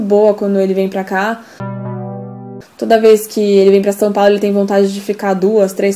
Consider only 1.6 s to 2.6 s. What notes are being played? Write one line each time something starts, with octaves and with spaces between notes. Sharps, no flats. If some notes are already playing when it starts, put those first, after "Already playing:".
Already playing: B2 G3
B2